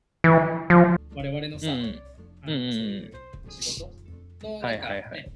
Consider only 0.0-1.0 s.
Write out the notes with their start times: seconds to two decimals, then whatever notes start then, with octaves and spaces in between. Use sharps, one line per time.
0.24 E3
0.70 F3